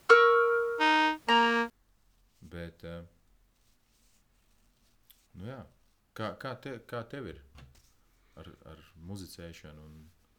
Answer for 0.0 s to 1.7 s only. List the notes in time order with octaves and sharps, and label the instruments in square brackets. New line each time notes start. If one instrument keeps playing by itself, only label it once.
[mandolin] A#4 C#6 E6
[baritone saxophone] D#4
[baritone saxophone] A#3 [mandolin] A#5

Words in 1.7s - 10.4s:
Bet, uh, Nu, jā. kā, kā, te, kā tev ir ar, ar muzicēšanu,